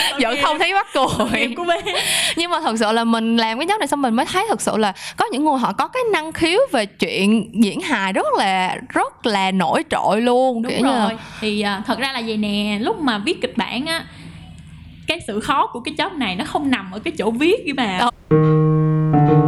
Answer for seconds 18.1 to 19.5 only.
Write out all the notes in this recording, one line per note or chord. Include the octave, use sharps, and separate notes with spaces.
D#3
D3
D#3